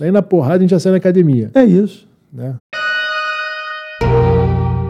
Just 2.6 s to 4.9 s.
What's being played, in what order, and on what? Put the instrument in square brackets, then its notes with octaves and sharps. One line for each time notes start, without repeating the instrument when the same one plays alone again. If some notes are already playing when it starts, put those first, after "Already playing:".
[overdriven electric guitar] D#5 [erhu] F#6
[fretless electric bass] B1 F2 [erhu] G4 [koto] A#4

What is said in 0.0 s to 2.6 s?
Sair na porrada, a gente já sai na academia. É isso. Né?